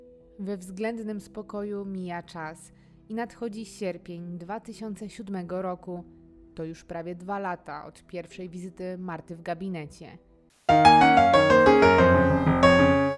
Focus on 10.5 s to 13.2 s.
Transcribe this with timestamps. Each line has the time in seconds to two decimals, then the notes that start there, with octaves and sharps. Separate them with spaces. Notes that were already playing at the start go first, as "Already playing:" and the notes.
10.69 D#3 F5
10.85 A#3 G#5
11.01 C#4 F#5
11.17 F#2 F5
11.33 D#3 C#5
11.50 A#3 C5
11.66 C#4 G#4
11.82 F#2 A#4
11.98 F2 C5
12.14 C#3
12.30 F1
12.46 F1
12.63 F2 C#5
12.79 C#3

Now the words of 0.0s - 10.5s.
We względnym spokoju mija czas i nadchodzi sierpień 2007 roku. To już prawie dwa lata od pierwszej wizyty Marty w gabinecie.